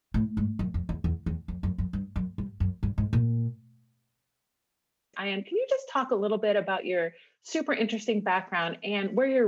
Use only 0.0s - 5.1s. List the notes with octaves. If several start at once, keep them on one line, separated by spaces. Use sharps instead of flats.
A2
G#2
F#2
F2
E2
E2
E2
F2
F#2
F#2
G2
F#2
G2
F#2
G2
G#2
A#2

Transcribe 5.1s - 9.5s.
I am. Can you just talk a little bit about your super interesting background and where your